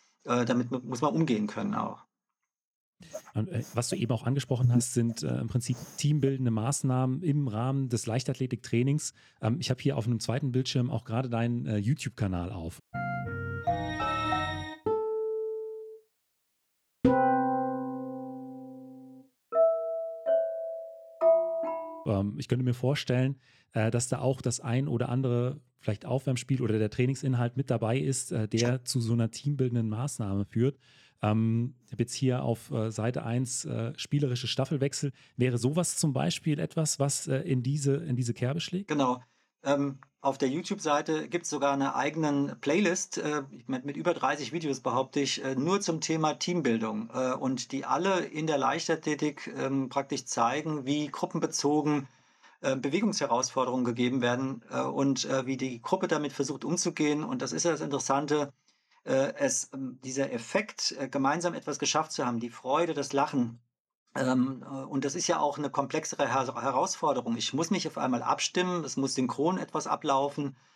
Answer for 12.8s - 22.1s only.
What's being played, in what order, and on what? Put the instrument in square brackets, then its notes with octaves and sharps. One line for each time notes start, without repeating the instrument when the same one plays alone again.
[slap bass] C3 F#3 A#3 [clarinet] F5
[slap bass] F#2 C3 B3 [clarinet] A#4
[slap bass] A#1 F2 A#2 [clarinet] E3 [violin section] D#4 A#6 [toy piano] F5
[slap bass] D1 A2 [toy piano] C#5 G#5 [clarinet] E6
[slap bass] F#1 D#3 [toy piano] F#5
[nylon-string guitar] A4
[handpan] C4 B4
[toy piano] A#4 E5
C5 C#5 E5
F4 E5 G5 A#5 D6 D#6
D#4 G5 A#5 B5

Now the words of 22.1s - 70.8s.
Ähm, ich könnte mir vorstellen, äh, dass da auch das ein oder andere vielleicht Aufwärmspiel oder der Trainingsinhalt mit dabei ist, äh, der zu so einer teambildenden Maßnahme führt. Ähm, ich habe jetzt hier auf äh, Seite 1 spielerische Staffelwechsel. Wäre sowas zum Beispiel etwas, was in, diese, in diese Kerbe schlägt? Genau. Auf der YouTube-Seite gibt es sogar eine eigenen Playlist äh, mit, mit, über 30 Videos, behaupte ich, äh, nur zum Thema Teambildung. Äh, und die alle in der Leichtathletik ähm, praktisch zeigen, wie gruppenbezogen äh, Bewegungsherausforderungen gegeben werden äh, und äh, wie die Gruppe damit versucht umzugehen. Und das ist ja das Interessante, es, ähm, dieser Effekt, gemeinsam etwas geschafft zu haben, die Freude, das Lachen, und das ist ja auch eine komplexere Herausforderung. Ich muss mich auf einmal abstimmen, es muss synchron etwas ablaufen,